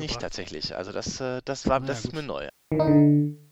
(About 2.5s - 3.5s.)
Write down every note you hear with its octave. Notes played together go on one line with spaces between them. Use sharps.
D#3
D#4
D3